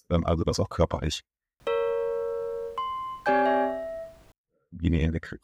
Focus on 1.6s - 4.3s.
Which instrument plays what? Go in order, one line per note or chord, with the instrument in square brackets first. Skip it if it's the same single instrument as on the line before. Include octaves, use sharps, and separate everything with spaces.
[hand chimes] A#4 C#5
C6
C4 G4 C#5 D5 G#5 G6
E5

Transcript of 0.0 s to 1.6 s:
Dann also das auch körperlich